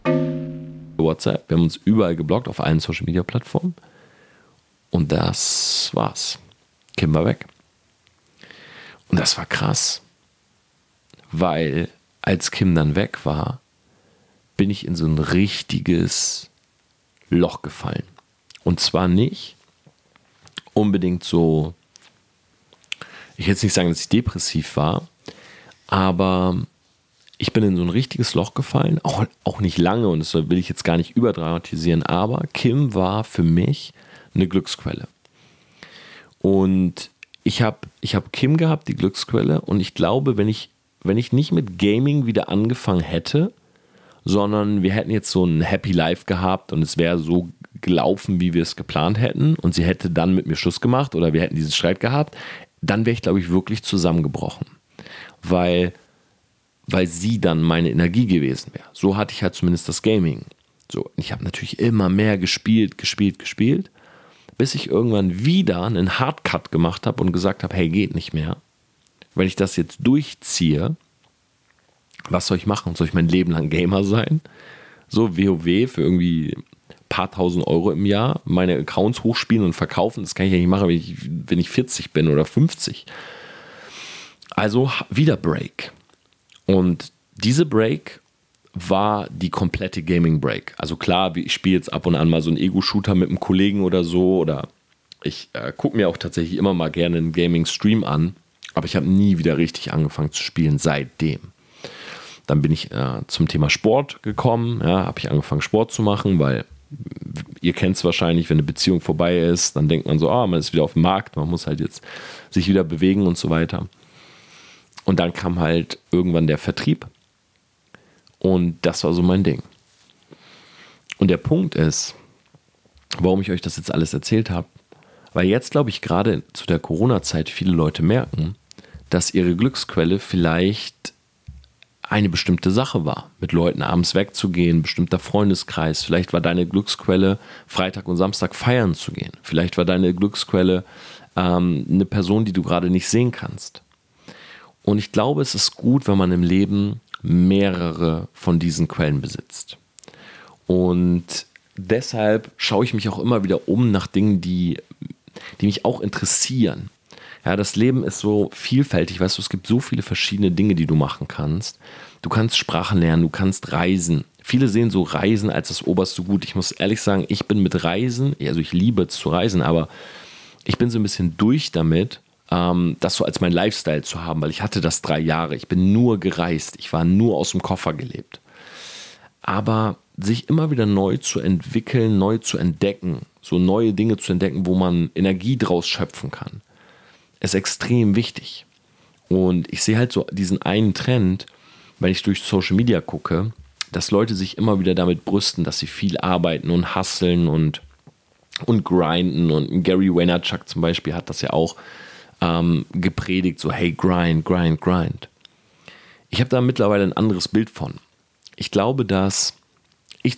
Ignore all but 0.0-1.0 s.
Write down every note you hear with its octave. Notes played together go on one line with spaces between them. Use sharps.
D#3 B3 C4 F4 C5 D#5